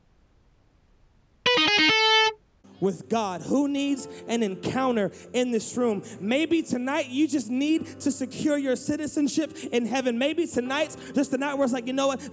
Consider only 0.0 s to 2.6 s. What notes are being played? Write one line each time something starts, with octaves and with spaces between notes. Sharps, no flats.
B4
D#4
G#4
D#4
A4